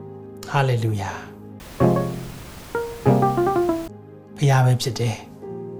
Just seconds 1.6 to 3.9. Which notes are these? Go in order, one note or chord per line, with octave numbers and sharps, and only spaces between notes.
C3 F3 G#3 C#5
C#5
A#4
C3 G3 A#3 G#4
G4
F4
G4
F4
E4